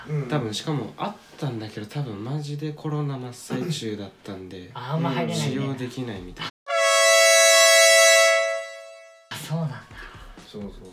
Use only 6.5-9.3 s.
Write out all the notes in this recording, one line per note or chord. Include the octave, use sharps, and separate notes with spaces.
C#5 E5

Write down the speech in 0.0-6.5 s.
多分しかもあったんだけど多分マジでコロナ真っ最中だったんで。ああんま入れない使ね用できないみたいな。